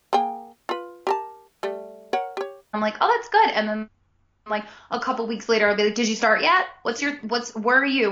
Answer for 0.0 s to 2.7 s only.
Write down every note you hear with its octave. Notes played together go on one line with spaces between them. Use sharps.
A#3 G#4 G5
F4 B4
G4 A#4 A5
G3 A3
A#4 C#5 F#5
G4 C#5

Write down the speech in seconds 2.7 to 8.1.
I'm like oh that's good and then like a couple weeks later I'll be like, Did you start yet? What's your what's where are you?